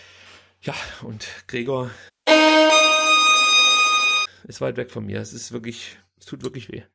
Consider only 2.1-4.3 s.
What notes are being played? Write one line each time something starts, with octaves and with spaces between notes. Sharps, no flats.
D#4
D#6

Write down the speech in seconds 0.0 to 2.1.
Ja, und Gregor